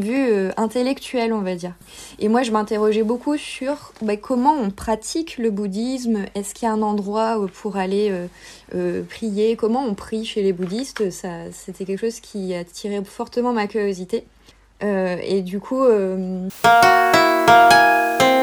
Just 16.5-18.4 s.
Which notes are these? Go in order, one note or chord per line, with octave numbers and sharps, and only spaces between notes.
A#3
F#4
E4
A#3
G#5
C4